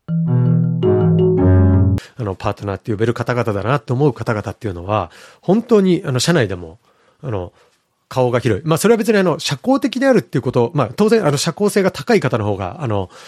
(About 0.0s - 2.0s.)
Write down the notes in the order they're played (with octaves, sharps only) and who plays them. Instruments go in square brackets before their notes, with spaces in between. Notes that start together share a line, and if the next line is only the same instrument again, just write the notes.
[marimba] E3
[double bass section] B2 [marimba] E3
[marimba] E3
E3
[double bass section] G#2 [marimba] F#4
[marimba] E3
F#4
[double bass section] F#2 [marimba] C#4
[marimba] G#3
A2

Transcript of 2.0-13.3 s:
あの、パートナーって呼べる方々だなって思う方々っていうのは、本当に、あの、社内でも、あの、顔が広い。まあ、それは別にあの、社交的であるっていうこと、まあ、当然あの、社交性が高い方の方が、あの、